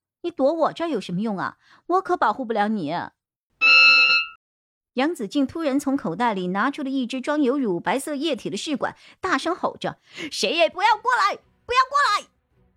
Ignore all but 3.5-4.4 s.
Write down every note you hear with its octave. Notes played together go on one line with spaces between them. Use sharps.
E6 F6